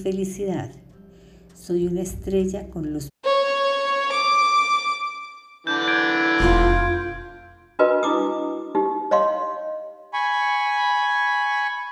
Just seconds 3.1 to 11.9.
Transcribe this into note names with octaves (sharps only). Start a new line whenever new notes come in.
C#5
D6
D3 E3 D4 G6
G6 G#6 D7
E1 F2 F4
D4 F4 F#4 A#4 B4 D#5
D4 E4 D6 D#6
D#4 G4
C#5 D#5 F5 C6
G#5 B5 C#6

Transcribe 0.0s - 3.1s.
felicidad. Soy una estrella con luz